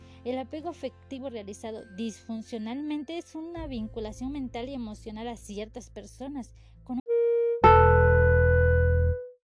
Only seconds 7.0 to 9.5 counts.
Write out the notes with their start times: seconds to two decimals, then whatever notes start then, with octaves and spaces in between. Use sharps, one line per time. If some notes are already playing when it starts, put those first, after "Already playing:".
7.09 A#4
7.64 E1 A4 B4